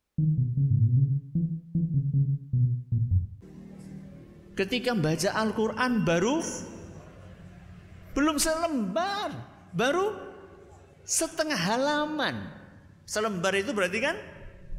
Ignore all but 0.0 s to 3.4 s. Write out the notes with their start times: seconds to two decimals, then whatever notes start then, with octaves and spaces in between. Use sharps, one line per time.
0.18 D#3
0.38 B2
0.57 C#3
0.70 G#2
0.79 A#2
0.88 B2
0.96 C#3
1.35 E3
1.75 E3
1.94 C#3
2.14 C#3
2.53 B2
2.92 A#2
3.11 F#2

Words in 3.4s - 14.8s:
Ketika baca Al-Quran baru belum selembar, baru setengah halaman. Selembar itu berarti kan